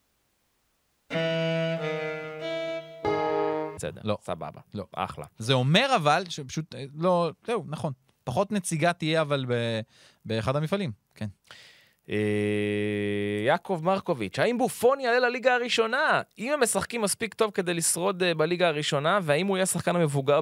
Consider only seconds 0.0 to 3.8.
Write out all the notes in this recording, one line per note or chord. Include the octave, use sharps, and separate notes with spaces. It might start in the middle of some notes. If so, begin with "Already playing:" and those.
E3
D#3
E4
D#3 G#4